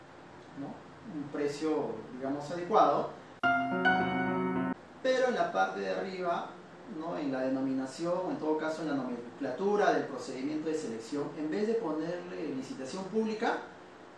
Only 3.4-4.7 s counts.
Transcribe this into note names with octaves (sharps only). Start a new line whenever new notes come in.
C3 F5 F6
F#3
F#5 F#6
C3
F#3
C3